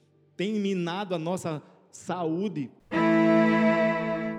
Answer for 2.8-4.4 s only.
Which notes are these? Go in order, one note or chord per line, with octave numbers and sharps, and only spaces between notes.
E3 A3 E4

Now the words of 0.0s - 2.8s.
Tem minado a nossa saúde